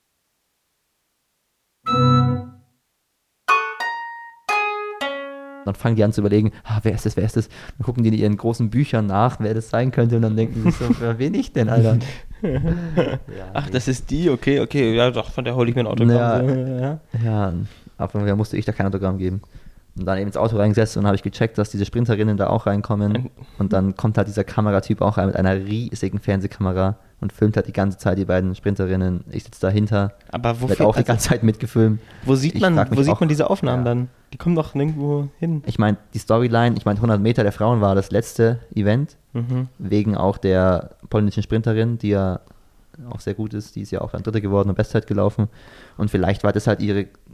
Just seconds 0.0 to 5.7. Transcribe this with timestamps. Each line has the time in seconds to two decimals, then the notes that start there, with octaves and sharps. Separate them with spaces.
1.86 G2 C3 B3 E6
3.48 A4 C#6 D#6 F#6
3.80 A#5
4.49 G#4 G#5 D#6
5.01 C#4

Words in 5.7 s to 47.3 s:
dann fangen die an zu überlegen, ah, wer ist das, wer ist das? Dann gucken die in ihren großen Büchern nach, wer das sein könnte und dann denken sie so, wer bin ich denn, Alter? Ja, Ach, nee. das ist die, okay, okay, ja doch, von der hole ich mir ein Autogramm. Ja. Ja. Ja, Aber da musste ich da kein Autogramm geben. Und dann eben ins Auto reingesetzt und habe ich gecheckt, dass diese Sprinterinnen da auch reinkommen. Und dann kommt halt dieser Kameratyp auch rein mit einer riesigen Fernsehkamera und filmt halt die ganze Zeit die beiden Sprinterinnen. Ich sitze dahinter, Aber werde wofür, auch die also, ganze Zeit mitgefilmt. wo sieht man, wo sieht auch- man diese Aufnahmen Ja. dann? Die kommen doch nirgendwo hin. Ich meine, die Storyline, ich meine, 100 Meter der Frauen war das letzte Event, Mhm. wegen auch der polnischen Sprinterin, die ja auch sehr gut ist, die ist ja auch dann Dritte geworden und Bestzeit gelaufen. Und vielleicht war das halt ihre,